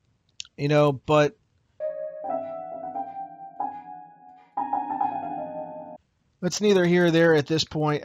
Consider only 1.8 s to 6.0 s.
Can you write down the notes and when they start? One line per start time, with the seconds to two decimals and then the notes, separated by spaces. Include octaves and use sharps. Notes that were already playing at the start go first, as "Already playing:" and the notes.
Already playing: C#5 D#5
2.24 G5
2.29 E5 F#5
2.72 F5
2.83 F#5
2.94 F5 G5
3.59 F#5 G#5
4.57 G#5 A#5
4.73 F#5 G#5
4.90 G5 A5
5.00 F#5 G#5
5.11 F5 G5
5.22 F5
5.30 F#5
5.37 D#5 F5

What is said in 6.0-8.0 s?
it's neither here or there at this point.